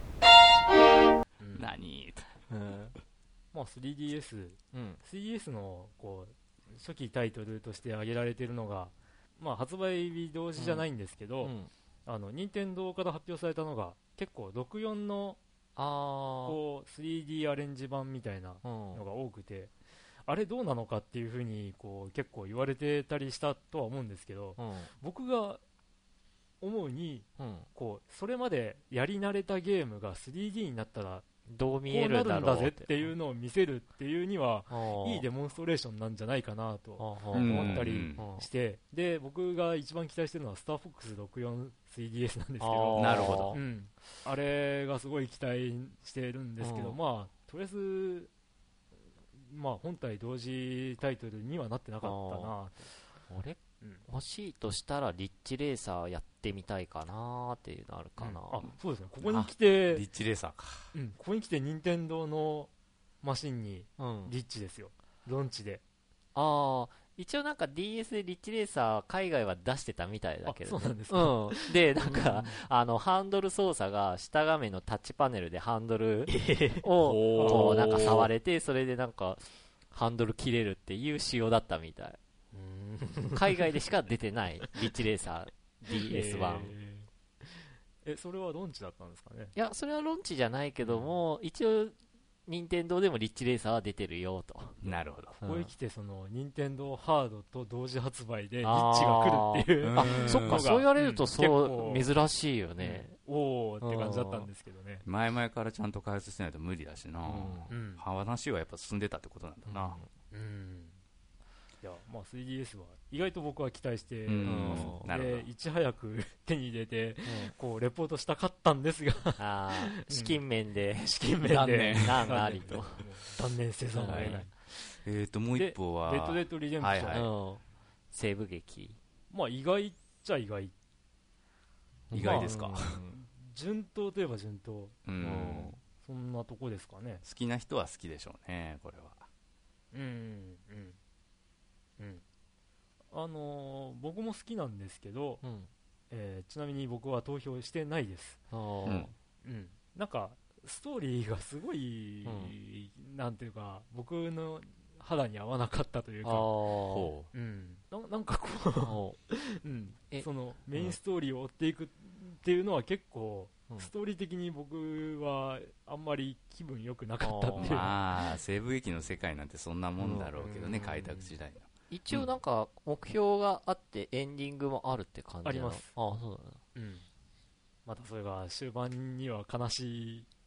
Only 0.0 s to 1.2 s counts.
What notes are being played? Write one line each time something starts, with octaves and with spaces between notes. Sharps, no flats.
F5 A#5
A#3 D#4 G4